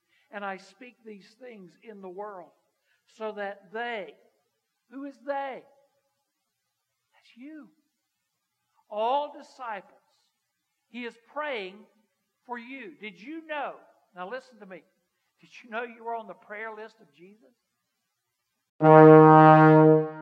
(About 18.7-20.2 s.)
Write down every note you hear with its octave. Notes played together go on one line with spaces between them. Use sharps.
D#3